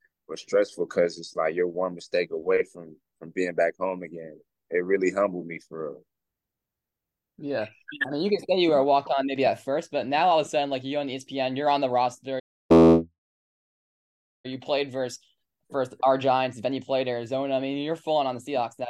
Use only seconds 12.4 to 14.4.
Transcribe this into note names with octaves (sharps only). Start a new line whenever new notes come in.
E2